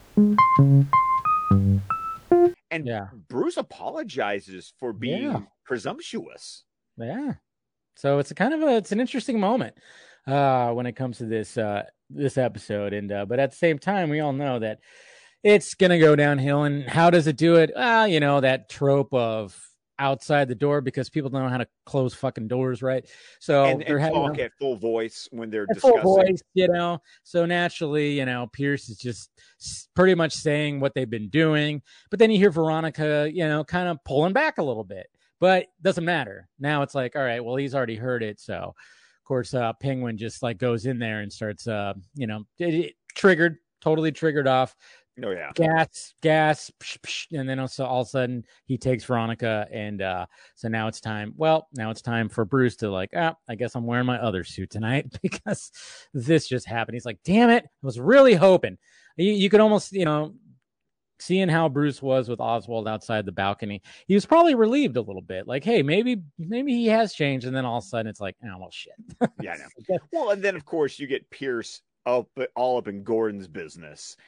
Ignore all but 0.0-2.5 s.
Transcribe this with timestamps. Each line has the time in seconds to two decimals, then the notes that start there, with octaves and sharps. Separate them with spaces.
0.17 G#3
0.38 C6
0.59 C#3
0.93 C6
1.25 D#6
1.51 G2
1.90 E6
2.32 F4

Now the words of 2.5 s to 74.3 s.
And Yeah. Bruce apologizes for being Yeah. presumptuous. Yeah. So it's a kind of a it's an interesting moment uh when it comes to this uh this episode and uh but at the same time we all know that it's going to go downhill and how does it do it? Well, you know that trope of outside the door because people don't know how to close fucking doors, right? So and, they're and talk at full voice when they're at full discussing. voice, you know. So naturally, you know, Pierce is just pretty much saying what they've been doing, but then you hear Veronica, you know, kind of pulling back a little bit, but doesn't matter. Now it's like, all right, well, he's already heard it, so of course, uh, Penguin just like goes in there and starts, uh, you know, it, it triggered, totally triggered off Oh yeah. gas, gas, psh, psh, and then also all of a sudden he takes Veronica, and uh, so now it's time. Well, now it's time for Bruce to like, ah, I guess I'm wearing my other suit tonight because this just happened. He's like, damn it, I was really hoping. You, you could almost, you know, seeing how Bruce was with Oswald outside the balcony, he was probably relieved a little bit. Like, hey, maybe, maybe he has changed, and then all of a sudden it's like, oh well, shit. Yeah, I know. Well, and then of course you get Pierce up all up in Gordon's business.